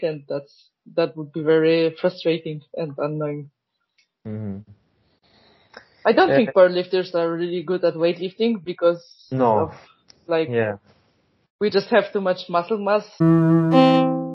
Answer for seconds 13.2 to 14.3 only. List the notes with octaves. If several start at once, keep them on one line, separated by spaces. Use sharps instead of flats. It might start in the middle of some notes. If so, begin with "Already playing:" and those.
Already playing: E3
C4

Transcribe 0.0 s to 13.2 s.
and that's, that would be very frustrating and annoying. hmm I don't Uh, think powerlifters are really good at weightlifting because No. of like Yeah. we just have too much muscle mass